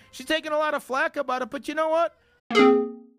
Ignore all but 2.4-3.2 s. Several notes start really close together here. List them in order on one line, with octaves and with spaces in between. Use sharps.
A#3 G#4 C4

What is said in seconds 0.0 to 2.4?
She's taking a lot of flack about it, but you know what?